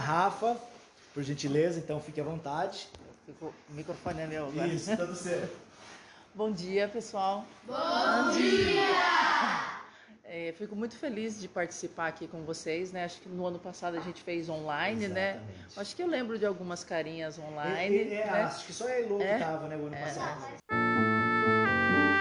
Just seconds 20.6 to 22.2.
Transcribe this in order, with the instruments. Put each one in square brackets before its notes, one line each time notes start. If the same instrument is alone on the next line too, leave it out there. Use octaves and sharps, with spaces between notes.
[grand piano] A#1 [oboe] A4
[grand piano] A2 A3
A#1
A2 A3
[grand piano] F#1 [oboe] G4
[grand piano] F#2 F#3 A3 D4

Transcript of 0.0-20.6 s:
Rafa, por gentileza, então fique à vontade. Ficou- O microfone é meu agora. Isso, tudo certo. Bom dia, pessoal. Bom dia! É, fico muito feliz de participar aqui com vocês, né? Acho que no ano passado a gente fez online, né? Exatamente. Acho que eu lembro de algumas carinhas online. É, é, né? Acho que só a Elo É? que tava, né, o ano É, passado.